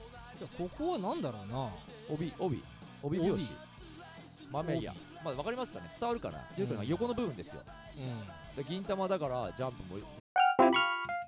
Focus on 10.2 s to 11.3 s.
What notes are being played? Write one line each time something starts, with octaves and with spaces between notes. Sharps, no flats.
F#5 G5 F6
C4 E4 F4 G4
B5 C#6 F6
F5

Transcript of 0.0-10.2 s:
やここはなんだろうな。帯帯。帯拍子帯まあまあいいや。まあわかりますかね？伝わるかな？よくうん横の部分ですよ。うで銀玉だからジャンプもね